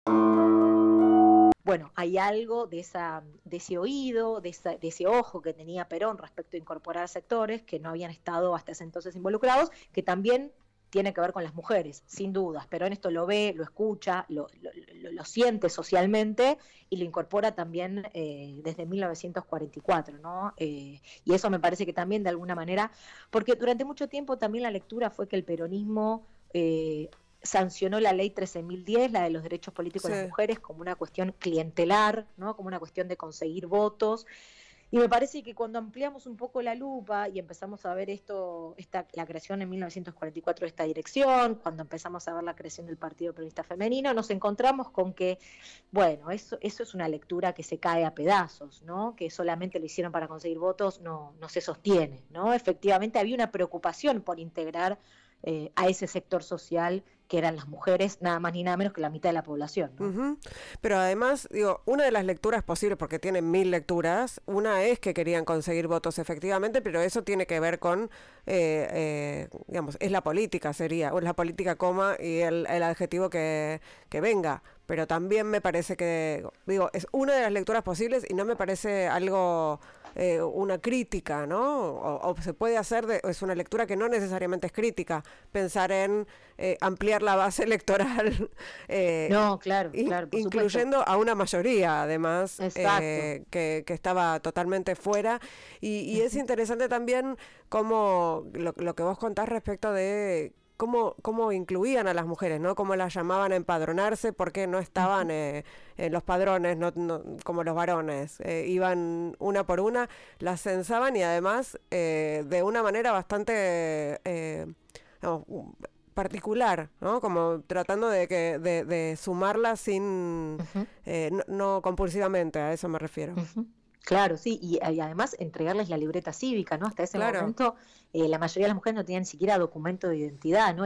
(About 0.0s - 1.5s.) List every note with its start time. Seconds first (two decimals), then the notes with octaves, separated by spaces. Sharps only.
0.07 A2 A#4 C6
0.33 E4 D#5
0.61 D#5
0.99 F5 F#5